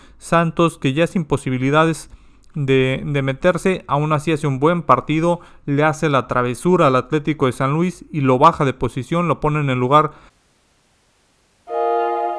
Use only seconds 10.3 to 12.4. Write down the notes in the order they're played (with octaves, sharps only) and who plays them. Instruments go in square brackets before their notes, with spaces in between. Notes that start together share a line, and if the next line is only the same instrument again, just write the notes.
[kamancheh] F4 D#5 [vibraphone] A#4 G#5